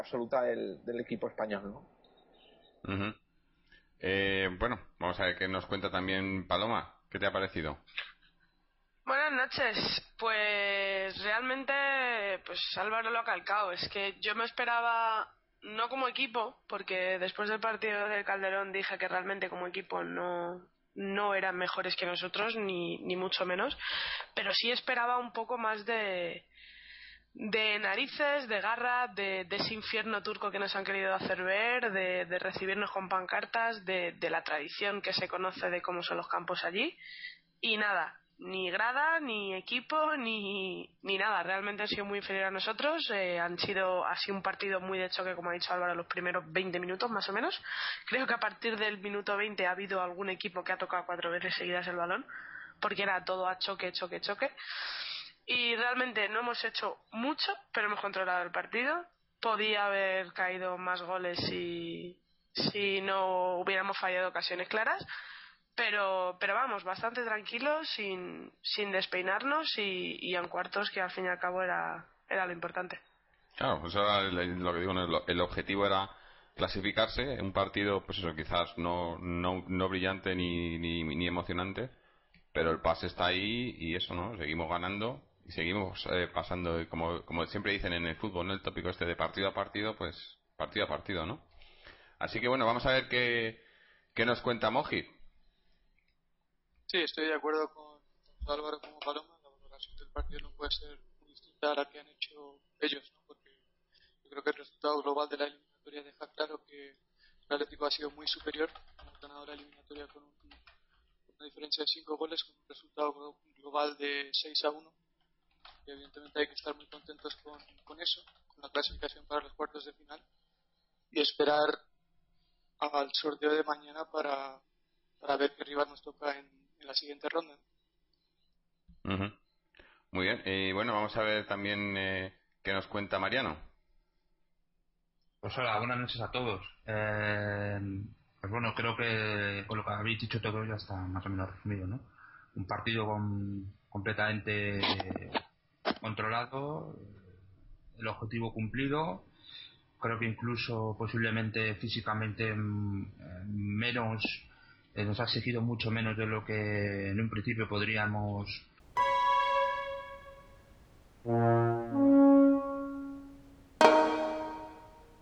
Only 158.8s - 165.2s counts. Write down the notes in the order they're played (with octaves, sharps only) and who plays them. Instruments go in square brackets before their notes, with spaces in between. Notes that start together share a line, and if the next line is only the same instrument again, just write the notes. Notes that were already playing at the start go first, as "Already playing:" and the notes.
[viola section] C#5 [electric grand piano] B5
[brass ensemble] A#2
C#4
[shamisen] D#4 A#4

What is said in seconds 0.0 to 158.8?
absoluta del, del equipo español, ¿no? Eh, bueno, vamos a ver qué nos cuenta también Paloma. ¿Qué te ha parecido? Buenas noches. Pues realmente, pues Álvaro lo ha calcado. Es que yo me esperaba, no como equipo, porque después del partido del Calderón dije que realmente como equipo no, no eran mejores que nosotros, ni, ni mucho menos, pero sí esperaba un poco más de, de narices, de garra, de, ese infierno turco que nos han querido hacer ver, de, recibirnos con pancartas, de, la tradición que se conoce de cómo son los campos allí. Y nada, ni grada, ni equipo, ni, ni nada. Realmente han sido muy inferiores a nosotros. Eh, han sido así un partido muy de choque, como ha dicho Álvaro, los primeros 20 minutos más o menos. Creo que a partir del minuto 20 ha habido algún equipo que ha tocado cuatro veces seguidas el balón, porque era todo a choque, choque, choque y realmente no hemos hecho mucho, pero hemos controlado el partido. Podía haber caído más goles si, si no hubiéramos fallado ocasiones claras, pero, pero vamos, bastante tranquilos, sin, sin despeinarnos y, y en cuartos que al fin y al cabo era, era lo importante. Claro, pues ahora lo que digo, el objetivo era clasificarse, un partido, pues eso, quizás no, no, no brillante ni, ni, ni emocionante, pero el pase está ahí y eso, ¿no? Seguimos ganando y seguimos eh, pasando, como, como siempre dicen en el fútbol, ¿no? El tópico este de partido a partido, pues partido a partido, ¿no? Así que bueno, vamos a ver qué, qué nos cuenta Moji. Sí, estoy de acuerdo con Álvaro como Paloma. La valoración del partido no puede ser muy distinta a la que han hecho ellos, ¿no? Porque yo creo que el resultado global de la eliminatoria deja claro que el Atlético ha sido muy superior. Hemos ganado la eliminatoria con un una diferencia de 5 goles con un resultado global de 6 a 1. Y evidentemente hay que estar muy contentos con, con eso, con la clasificación para los cuartos de final y esperar al sorteo de mañana para, para ver qué rival nos toca en, en la siguiente ronda. Muy bien, y bueno, vamos a ver también eh, qué nos cuenta Mariano. Pues hola, buenas noches a todos. Eh, pues bueno, creo que con lo que habéis dicho todo ya está más o menos resumido, ¿no? Un partido completamente controlado, el objetivo cumplido. Creo que incluso posiblemente físicamente mm, menos, eh, nos ha exigido mucho menos de lo que en un principio podríamos